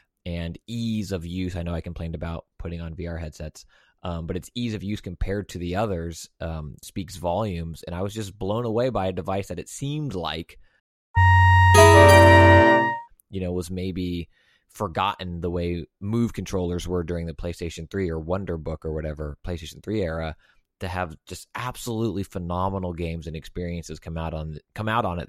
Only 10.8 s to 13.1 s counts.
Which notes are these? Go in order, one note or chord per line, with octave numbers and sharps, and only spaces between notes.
F#2 A#5
E4 G#4
A2 C3 D5
G5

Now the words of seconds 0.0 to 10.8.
and ease of use, I know I complained about putting on VR headsets um, but its ease of use compared to the others um, speaks volumes. And I was just blown away by a device that it seemed like,